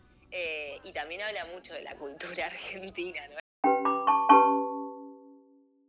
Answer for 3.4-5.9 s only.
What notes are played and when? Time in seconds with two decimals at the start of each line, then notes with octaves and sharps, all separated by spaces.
3.64 C#4 G4 B4 G5 B5
3.85 B5 D6
4.07 A5 C#6
4.29 C#4 G4 B4 A5 C#6